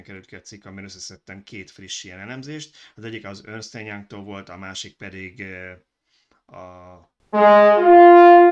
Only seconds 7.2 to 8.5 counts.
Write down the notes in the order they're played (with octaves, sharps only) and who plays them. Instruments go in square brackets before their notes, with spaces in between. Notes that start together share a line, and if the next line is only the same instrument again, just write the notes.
[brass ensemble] G#3
F4